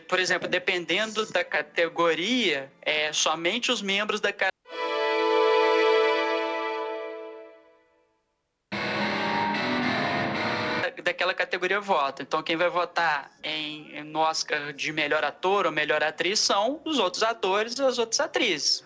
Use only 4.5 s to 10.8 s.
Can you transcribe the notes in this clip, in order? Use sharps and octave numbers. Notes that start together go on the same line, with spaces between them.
E4 A4 B4 D5 E5
G#3 E4 F#4 A#4 B4 C#5
G#3 D4 G4 G#4 A#5
B3 D4 F#4 E5
A2 G#3 C4 F4
A#3 D4 D#4 A#4 B4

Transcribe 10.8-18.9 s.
daquela categoria votam. Então, quem vai votar em, no Oscar de melhor ator ou melhor atriz são os outros atores e as outras atrizes.